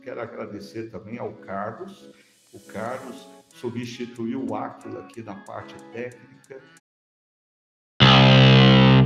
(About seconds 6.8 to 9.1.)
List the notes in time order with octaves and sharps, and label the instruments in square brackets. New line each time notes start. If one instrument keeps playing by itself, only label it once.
[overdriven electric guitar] C2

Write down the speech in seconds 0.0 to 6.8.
Quero agradecer também ao Carlos. O Carlos substituiu o Áquila aqui na parte técnica